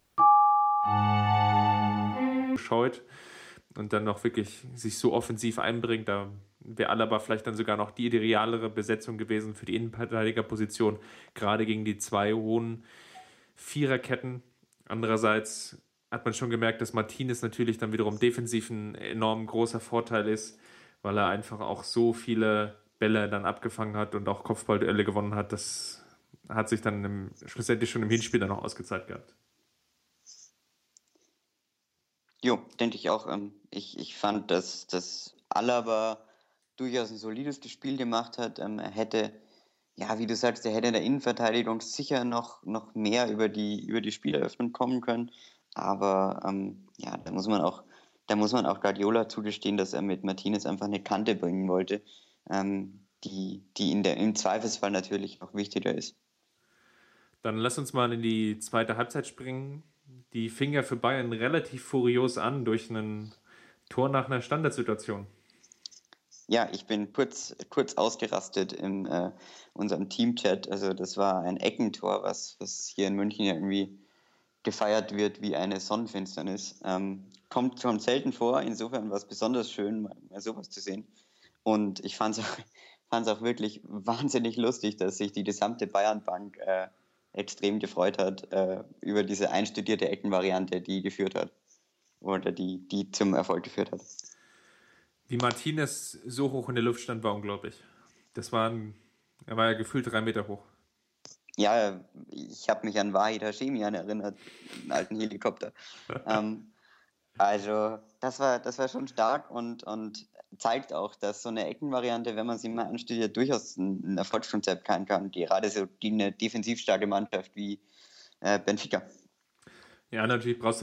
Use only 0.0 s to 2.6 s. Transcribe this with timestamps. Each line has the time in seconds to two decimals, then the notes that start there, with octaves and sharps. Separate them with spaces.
0.18 G#5 D6
0.85 G#2 F#5 A5
2.15 C4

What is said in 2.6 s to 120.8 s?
scheut und dann noch wirklich sich so offensiv einbringt. Da wäre Alaba vielleicht dann sogar noch die idealere Besetzung gewesen für die Innenverteidigerposition, gerade gegen die zwei hohen Viererketten. Andererseits hat man schon gemerkt, dass Martinez natürlich dann wiederum defensiv ein enorm großer Vorteil ist, weil er einfach auch so viele Bälle dann abgefangen hat und auch Kopfballduelle gewonnen hat. Das hat sich dann im, schlussendlich schon im Hinspiel dann noch ausgezahlt gehabt. Jo, denke ich auch. Ähm, ich, ich fand, dass, dass Alaba durchaus ein solides Spiel gemacht hat. Ähm, er hätte, ja, wie du sagst, er hätte in der Innenverteidigung sicher noch, noch mehr über die, über die Spieleröffnung kommen können. Aber ähm, ja, da muss man auch, da muss man auch Guardiola zugestehen, dass er mit Martinez einfach eine Kante bringen wollte, ähm, die, die in der, im Zweifelsfall natürlich auch wichtiger ist. Dann lass uns mal in die zweite Halbzeit springen. Die fing ja für Bayern relativ furios an durch ein Tor nach einer Standardsituation. Ja, ich bin kurz, kurz ausgerastet in äh, unserem Teamchat. Also das war ein Eckentor, was, was hier in München ja irgendwie gefeiert wird wie eine Sonnenfinsternis. Ähm, kommt, kommt selten vor, insofern war es besonders schön, mal, mal sowas zu sehen. Und ich fand es auch, auch wirklich wahnsinnig lustig, dass sich die gesamte Bayernbank äh, extrem gefreut hat äh, über diese einstudierte Eckenvariante, die geführt hat. Oder die, die zum Erfolg geführt hat. Wie Martinez so hoch in der Luft stand, war unglaublich. Das war ein, er war ja gefühlt drei Meter hoch. Ja, ich habe mich an Wahid Hashemian erinnert, einen alten Helikopter. ähm, also das war, das war schon stark und, und zeigt auch, dass so eine Eckenvariante, wenn man sie mal anstudiert, durchaus ein, Erfolgskonzept sein kann. Gerade so die eine defensiv starke Mannschaft wie äh, Benfica. Ja, natürlich brauchst